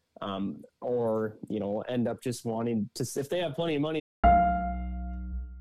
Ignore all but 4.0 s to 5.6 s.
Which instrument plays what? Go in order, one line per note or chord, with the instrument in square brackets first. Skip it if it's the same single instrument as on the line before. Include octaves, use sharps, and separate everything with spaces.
[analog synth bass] B1 [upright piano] F5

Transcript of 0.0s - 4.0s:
um, or you know end up just wanting to if they have plenty of money